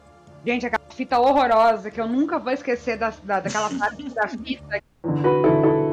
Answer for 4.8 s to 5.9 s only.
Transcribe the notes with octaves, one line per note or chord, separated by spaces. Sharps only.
E2 D3
F#4 B4
E2 D3 E4 A4
E4 A4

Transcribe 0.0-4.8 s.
Gente, aquela fita horrorosa que eu nunca vou esquecer da, da- daquela parte da fita